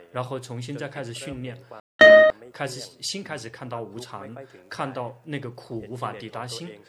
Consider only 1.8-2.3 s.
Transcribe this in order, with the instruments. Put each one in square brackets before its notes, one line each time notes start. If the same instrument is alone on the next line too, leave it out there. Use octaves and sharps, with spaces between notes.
[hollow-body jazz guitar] D#5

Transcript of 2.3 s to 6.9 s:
开始心开始看到无常，看到那个苦无法抵达心，